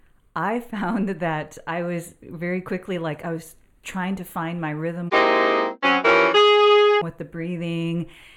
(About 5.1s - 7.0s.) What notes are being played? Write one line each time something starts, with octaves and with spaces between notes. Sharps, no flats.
G#3 A#3 C4 D#4 E4 G4
F#2 F#3 C4 C#4
E3 F3 C#4 E4 G4 A#4
G#4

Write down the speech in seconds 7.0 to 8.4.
with the breathing.